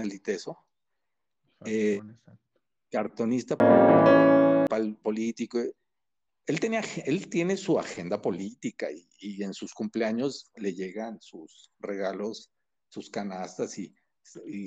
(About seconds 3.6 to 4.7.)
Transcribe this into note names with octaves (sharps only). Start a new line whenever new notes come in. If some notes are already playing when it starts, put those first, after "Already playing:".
Already playing: F2 A2 A#3 C#4
G3
E3
C#4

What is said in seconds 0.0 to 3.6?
el ITESO, eh, cartonista